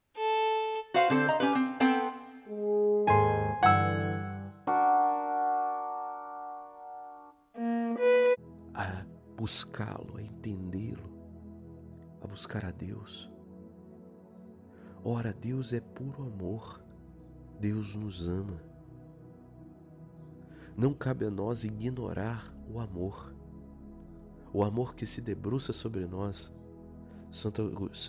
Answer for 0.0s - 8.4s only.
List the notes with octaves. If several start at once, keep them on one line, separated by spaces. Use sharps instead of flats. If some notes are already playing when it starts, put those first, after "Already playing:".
A4
F#4 B4 C5 F5 F#5
D3 C4 A4 C5
D#5 A#5
C#4 G4 B4
C4
B3 C4 A4 G5
G#3 G#4
D#2 G#2 A4 G#5 C6
G2 D3 E3 F#5 E6 G#6
D4 F#4 A#4 F#5
A#3
B4